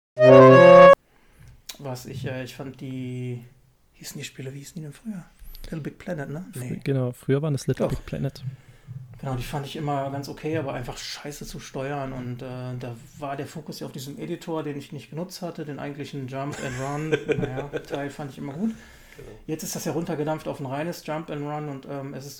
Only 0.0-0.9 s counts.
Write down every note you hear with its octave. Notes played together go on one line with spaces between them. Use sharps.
C3 D#5
C#5
C5
F3 C#5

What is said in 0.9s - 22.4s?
Was ich, äh, ich fand die, hießen die Spiele, wie hießen die denn früher? Little Big Planet, ne? Nee. Genau, früher waren es Little Doch. Big Planet. Genau, die fand ich immer ganz okay, aber einfach scheiße zu steuern. Und äh, da war der Fokus ja auf diesem Editor, den ich nicht genutzt hatte, den eigentlichen Jump and Run. naja, Teil fand ich immer gut. Jetzt ist das ja runtergedampft auf ein reines Jump and Run und ähm, es ist